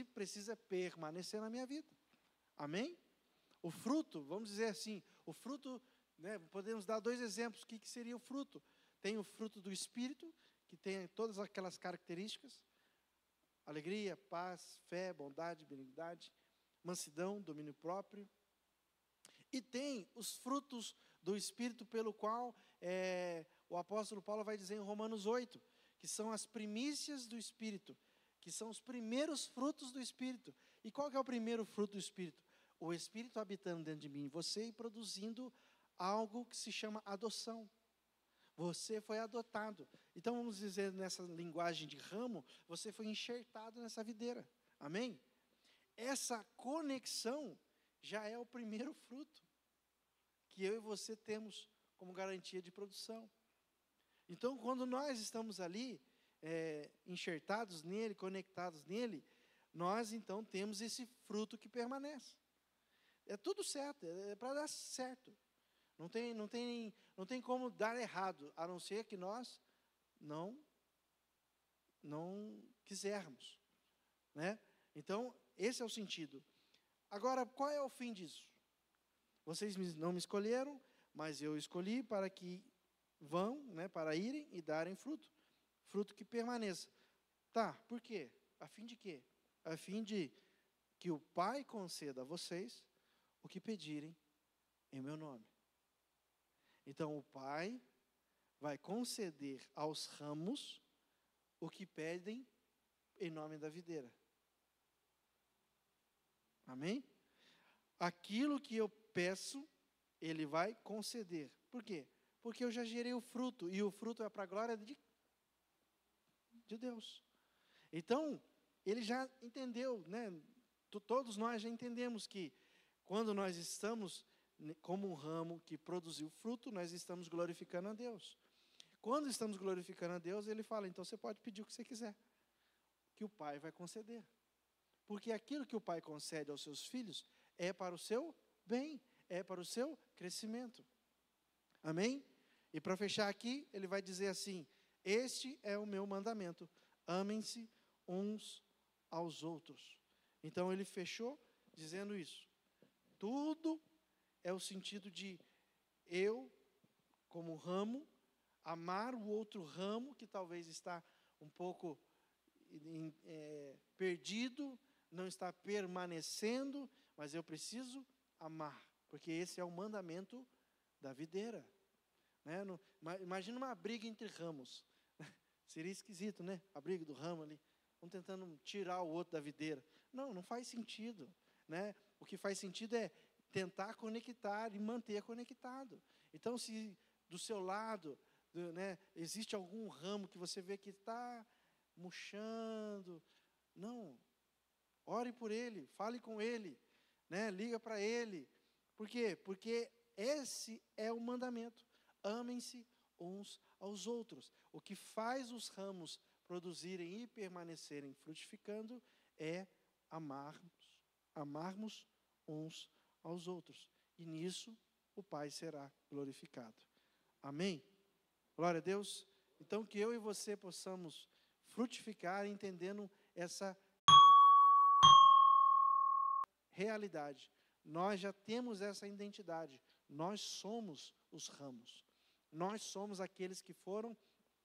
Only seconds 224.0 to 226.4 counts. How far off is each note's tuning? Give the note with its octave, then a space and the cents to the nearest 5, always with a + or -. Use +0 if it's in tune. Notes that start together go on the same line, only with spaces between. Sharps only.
C#6 +25
C#6 -35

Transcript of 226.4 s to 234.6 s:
realidade. Nós já temos essa identidade. Nós somos os ramos. Nós somos aqueles que foram